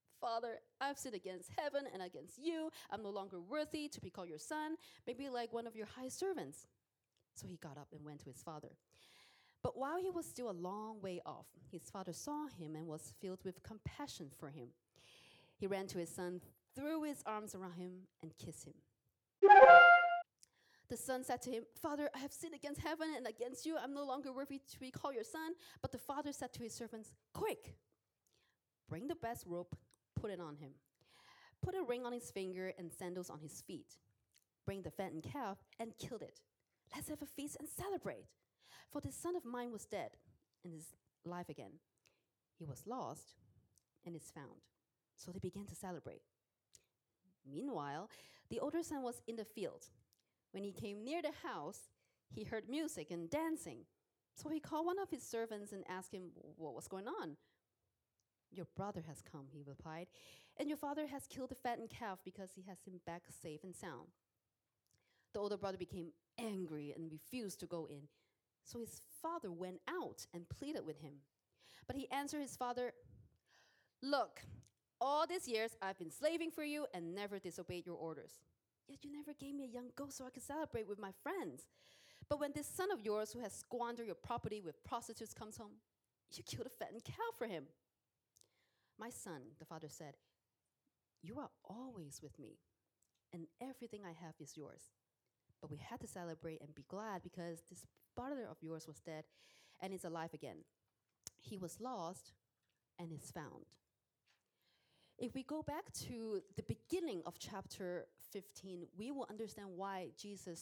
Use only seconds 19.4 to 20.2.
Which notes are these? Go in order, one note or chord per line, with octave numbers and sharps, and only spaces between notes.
G4
G#5
G5
C5
F5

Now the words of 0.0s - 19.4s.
Father, I've sinned against heaven and against you. I'm no longer worthy to be called your son, maybe like one of your high servants. So he got up and went to his father. But while he was still a long way off, his father saw him and was filled with compassion for him. He ran to his son, threw his arms around him, and kissed him.